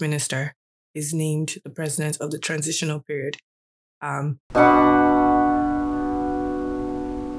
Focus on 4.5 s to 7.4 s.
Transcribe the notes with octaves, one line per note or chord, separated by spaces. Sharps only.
B2 D4 F#5 B5